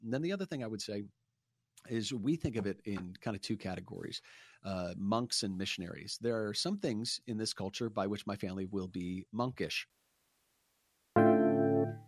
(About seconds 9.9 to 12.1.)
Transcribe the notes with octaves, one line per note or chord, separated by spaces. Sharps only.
A2 D3 C#4 F4 A4 E5 G5